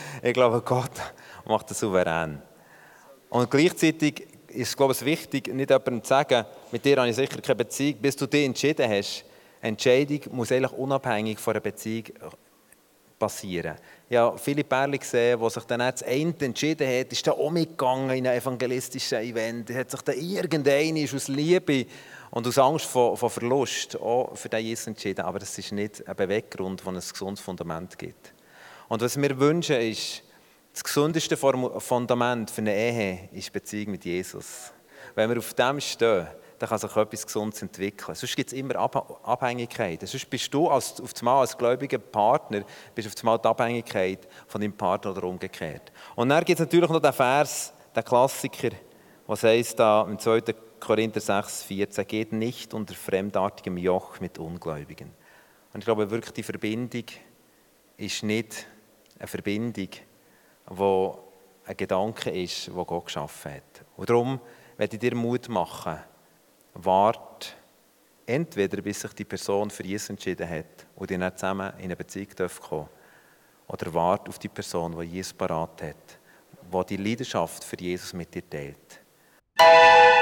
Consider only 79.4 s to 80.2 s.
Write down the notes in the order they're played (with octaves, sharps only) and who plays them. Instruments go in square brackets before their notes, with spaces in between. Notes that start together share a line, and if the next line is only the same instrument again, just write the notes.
[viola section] B4 A5 [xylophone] E5 B5 [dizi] G#5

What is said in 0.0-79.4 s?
ich glaube, Gott macht das souverän. Und gleichzeitig ist glaube ich, wichtig, nicht jemandem zu sagen, mit dir habe ich sicher keine Beziehung, bis du dich entschieden hast. Entscheidung muss eigentlich unabhängig von einer Beziehung passieren. Ja, viele Pärchen gesehen, die sich dann das eine entschieden hat, ist dann auch mitgegangen in einem evangelistischen Event, hat sich dann irgendeiner aus Liebe und aus Angst vor, vor Verlust auch für den Jesus entschieden. Aber das ist nicht ein Beweggrund, der ein gesundes Fundament gibt. Und was wir wünschen ist, das gesundeste Fundament für eine Ehe ist die Beziehung mit Jesus. Wenn wir auf dem stehen, dann kann sich etwas Gesundes entwickeln. Sonst gibt es immer Abhängigkeiten. Sonst bist du als, auf einmal als gläubiger Partner bist auf einmal die Abhängigkeit von deinem Partner oder umgekehrt. Und dann gibt es natürlich noch den Vers, den Klassiker, was heißt da im 2. Korinther 6, 14, geht nicht unter fremdartigem Joch mit Ungläubigen. Und ich glaube wirklich, die Verbindung ist nicht eine Verbindung, wo ein Gedanke ist, wo Gott geschaffen hat. Und darum werde ich dir Mut machen, wart entweder bis sich die Person für Jesus entschieden hat und ihr zusammen in eine Beziehung kommen oder wart auf die Person, die Jesus parat hat, die die Leidenschaft für Jesus mit dir teilt.